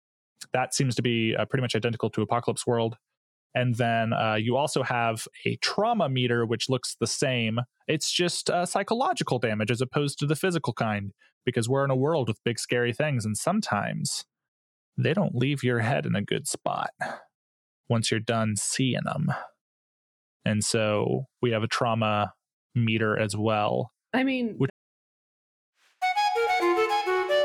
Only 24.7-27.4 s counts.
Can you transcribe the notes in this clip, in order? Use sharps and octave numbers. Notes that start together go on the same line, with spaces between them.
F#5
G#5
A#4
F#5
F4
A4
G#5
F#4
D5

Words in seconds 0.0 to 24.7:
that seems to be uh, pretty much identical to Apocalypse World. And then uh, you also have a trauma meter, which looks the same. It's just uh, psychological damage as opposed to the physical kind, because we're in a world with big, scary things. And sometimes they don't leave your head in a good spot once you're done seeing them. And so we have a trauma meter as well. I mean, which...